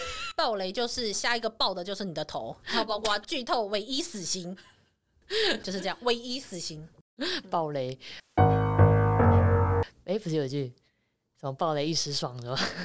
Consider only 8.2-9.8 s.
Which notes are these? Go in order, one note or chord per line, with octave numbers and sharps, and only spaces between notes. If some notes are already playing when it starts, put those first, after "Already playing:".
G#1 F#5
G#1
F#1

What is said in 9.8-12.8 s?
哎，不是有句什么爆雷一时爽是吧？